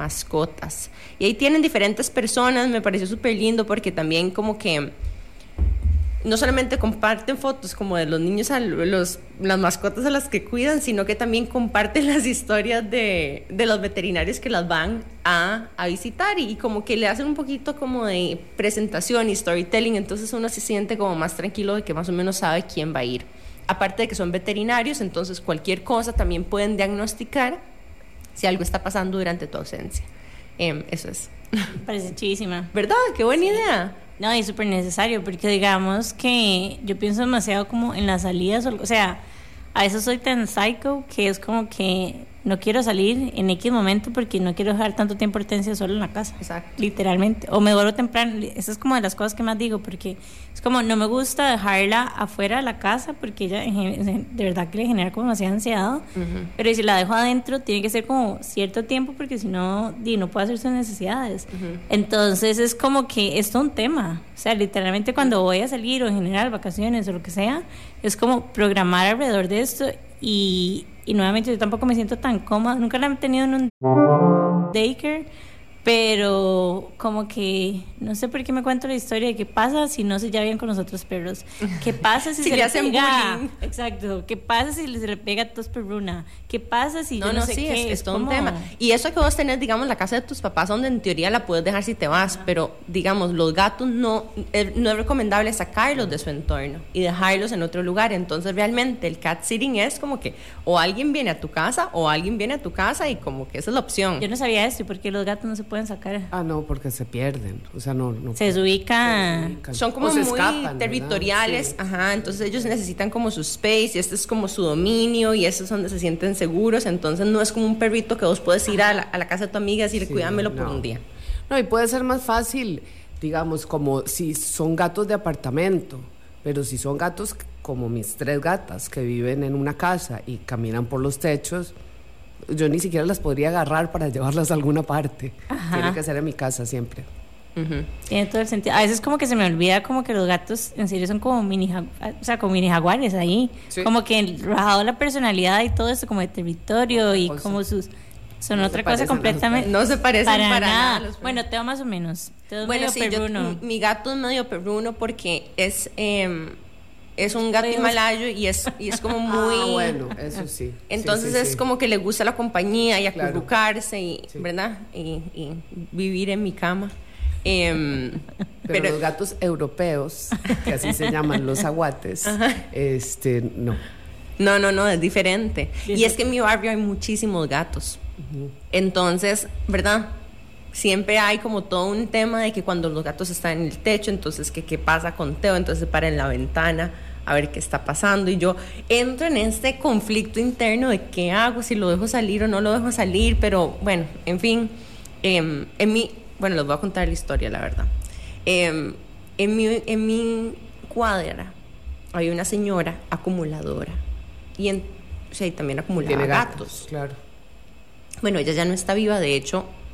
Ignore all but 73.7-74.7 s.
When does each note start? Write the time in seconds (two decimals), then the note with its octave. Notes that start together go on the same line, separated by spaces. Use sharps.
73.84 C3
73.95 D4
74.07 D3
74.18 F3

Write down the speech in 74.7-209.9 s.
daycare pero como que no sé por qué me cuento la historia de qué pasa si no se lleva bien con los otros perros. ¿Qué pasa si, se le, hacen pega? Bullying. Exacto. ¿Qué pasa si se le pega a tos perruna? ¿Qué pasa si no, no, sé qué? Es, todo un tema. Y eso que vos tenés, digamos, la casa de tus papás, donde en teoría la puedes dejar si te vas, pero digamos, los gatos no, eh, no es recomendable sacarlos de su entorno y dejarlos en otro lugar. Entonces, realmente el cat sitting es como que o alguien viene a tu casa o alguien viene a tu casa y como que esa es la opción. Yo no sabía eso, porque los gatos no se pueden sacar. Ah, no, porque se pierden. O sea, no. no se, desubican. Son como muy territoriales. Ajá, entonces ellos necesitan como su space y este es como su dominio y eso es donde se sienten seguros. Entonces no es como un perrito que vos puedes ir a la, casa de tu amiga y decirle, cuídamelo por un día. No, y puede ser más fácil, digamos, como si son gatos de apartamento. Pero si son gatos como mis tres gatas que viven en una casa y caminan por los techos, yo ni siquiera las podría agarrar para llevarlas a alguna parte. Tiene que ser en mi casa siempre. Tiene todo el sentido. A veces como que se me olvida como que los gatos en serio son como mini, o sea, como mini jaguares ahí. Como que rajado la personalidad y todo eso como de territorio y como sus... Son otra cosa completamente. No se parecen para, nada. bueno, tengo más o menos. bueno, sí, mi gato es medio perruno porque es... Eh, es un gato himalayo y es, y es como ah, muy... Ah, bueno, eso sí. Entonces es como que le gusta la compañía y acurrucarse y, ¿verdad? Y, vivir en mi cama. Em, pero, los gatos europeos, que así se llaman los aguates, este, no. No, no, no, es diferente. Y es que en mi barrio hay muchísimos gatos. Entonces, ¿verdad? Siempre hay como todo un tema de que cuando los gatos están en el techo, entonces que qué pasa con Teo, entonces para en la ventana a ver qué está pasando y yo entro en este conflicto interno de qué hago, si lo dejo salir o no lo dejo salir, pero bueno, en fin, em, en mi, bueno, les voy a contar la historia, la verdad. Em, en, mi, en mi cuadra hay una señora acumuladora y, en, o sea, también acumulaba gatos. Claro. Bueno, ella ya no está viva, de hecho,